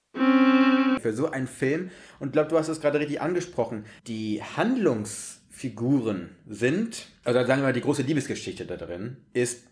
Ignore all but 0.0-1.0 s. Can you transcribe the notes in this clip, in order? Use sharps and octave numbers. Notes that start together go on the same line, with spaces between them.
C4 C#4